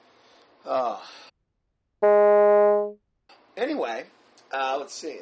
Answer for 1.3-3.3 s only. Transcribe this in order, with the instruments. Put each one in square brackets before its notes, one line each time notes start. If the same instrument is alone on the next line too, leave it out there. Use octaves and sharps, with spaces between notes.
[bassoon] G#3